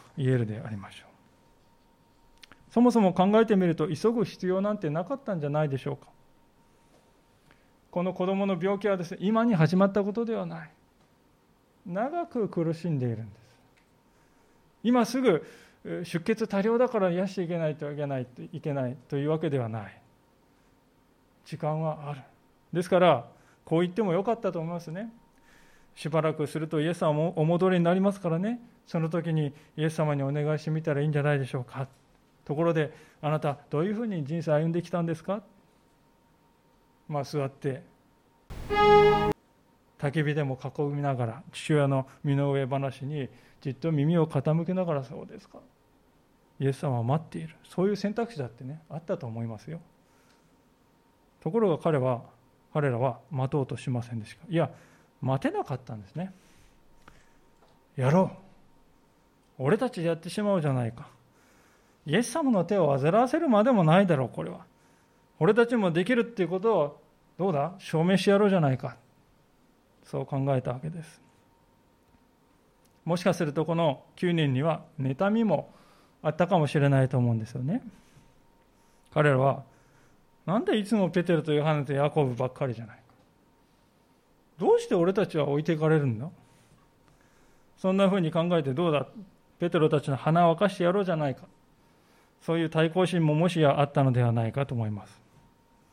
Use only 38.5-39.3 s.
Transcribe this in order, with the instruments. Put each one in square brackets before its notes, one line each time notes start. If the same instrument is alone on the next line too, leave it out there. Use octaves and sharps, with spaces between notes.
[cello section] D#3 G#3 D#4 G#4